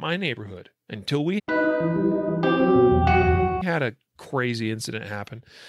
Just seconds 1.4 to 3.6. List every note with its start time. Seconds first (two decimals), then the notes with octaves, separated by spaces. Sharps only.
1.48 D#4 B4
1.64 D#4
1.80 E3
1.96 G3
2.12 D#4
2.28 E3
2.43 C4 G4
2.60 F#3
2.75 B2
2.91 E2
3.07 F#3 F#4
3.23 E2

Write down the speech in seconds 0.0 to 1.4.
my neighborhood until we